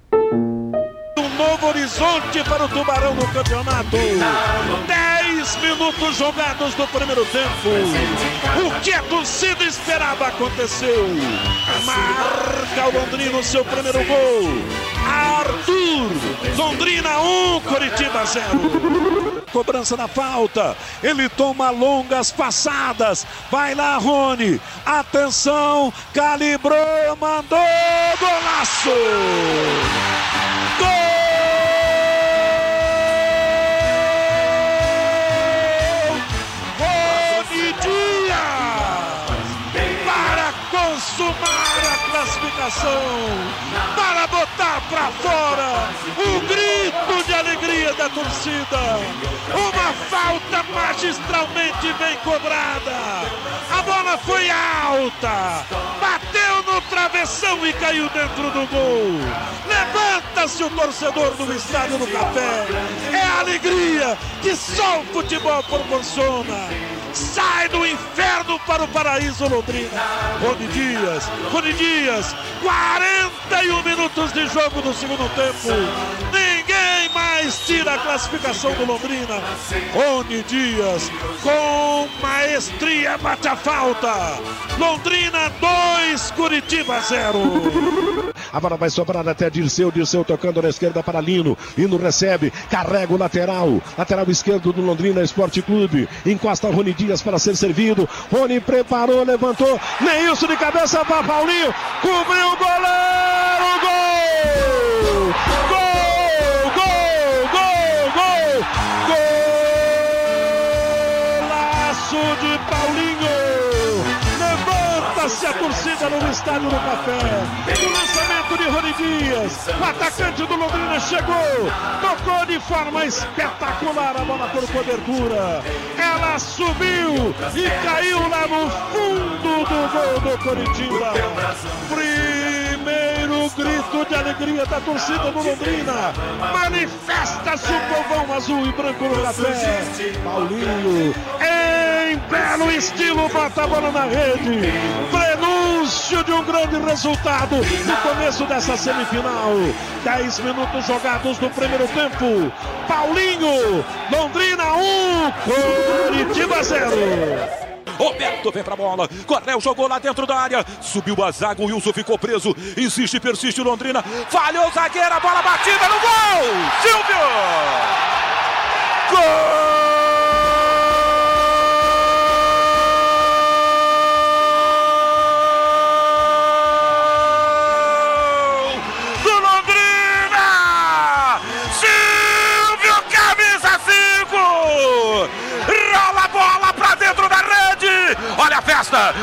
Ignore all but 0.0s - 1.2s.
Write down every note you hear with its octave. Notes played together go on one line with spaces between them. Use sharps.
A4
A#2
D#5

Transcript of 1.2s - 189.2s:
um novo horizonte para o Tubarão no campeonato. 10 minutos jogados no primeiro tempo. O que a torcida esperava aconteceu. Marca o Londrina o seu primeiro gol. Arthur, Londrina 1, Curitiba 0. Cobrança da falta. Ele toma longas passadas. Vai lá, Rony. Atenção, calibrou, mandou golaço. Gol! Classificação, para botar para fora o grito de alegria da torcida. Uma falta magistralmente bem cobrada. A bola foi alta, bateu no travessão e caiu dentro do gol. Levanta-se o torcedor do Estádio do Café. É a alegria que só o futebol proporciona. Sai do inferno para o paraíso Londrina. Rony Dias, Rony Dias, 41 minutos de jogo do segundo tempo. Mais tira a classificação do Londrina. Rony Dias, com maestria, bate a falta. Londrina 2, Curitiba 0. A bola vai sobrar até Dirceu. Dirceu tocando na esquerda para Lino. Lino recebe, carrega o lateral. Lateral esquerdo do Londrina Esporte Clube. Encosta Rony Dias para ser servido. Rony preparou, levantou. Nem isso de cabeça para Paulinho. Cobriu o goleiro. Gol! Gol! No estádio do Café. O lançamento de Rony Dias. O atacante do Londrina chegou. Tocou de forma espetacular a bola por cobertura. Ela subiu e caiu lá no fundo do gol do Coritiba. Primeiro grito de alegria da torcida do Londrina. Manifesta-se o povão azul e branco no café. Paulinho, em belo estilo, bota a bola na rede. Prenúncio de um grande resultado no começo dessa semifinal. 10 minutos jogados no primeiro tempo. Paulinho, Londrina 1, Curitiba 0. Roberto vem pra bola. Cornel jogou lá dentro da área. Subiu a zaga. O Wilson ficou preso. Insiste, persiste Londrina. Falhou o zagueiro. A bola batida no! Gol! Festa,